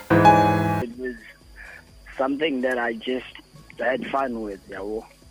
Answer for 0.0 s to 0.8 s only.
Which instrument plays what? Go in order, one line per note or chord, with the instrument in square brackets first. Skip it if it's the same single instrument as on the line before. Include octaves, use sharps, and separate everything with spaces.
[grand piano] G#2 E3
G#5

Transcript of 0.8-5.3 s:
It was something that I just had fun with, yeah.